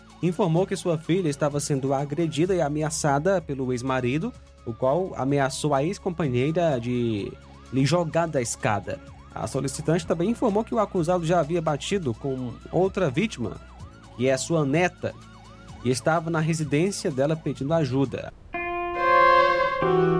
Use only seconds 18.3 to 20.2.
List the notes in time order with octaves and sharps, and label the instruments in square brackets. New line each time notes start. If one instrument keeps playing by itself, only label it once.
[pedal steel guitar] F4
[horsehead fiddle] C5 C#5
[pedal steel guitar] E3 G4 [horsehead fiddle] F#4